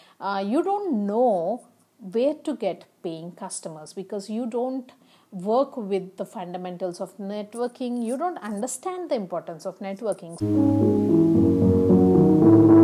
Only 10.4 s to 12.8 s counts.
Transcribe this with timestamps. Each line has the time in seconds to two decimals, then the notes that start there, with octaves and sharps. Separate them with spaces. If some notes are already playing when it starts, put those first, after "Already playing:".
Already playing: G#2
10.55 C#4
10.81 G#3
11.09 E3
11.34 F#2
11.61 F#2
11.89 F#3
12.14 D#3
12.42 A2
12.68 A2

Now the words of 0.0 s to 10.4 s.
uh, you don't know where to get paying customers because you don't work with the fundamentals of networking you don't understand the importance of networking.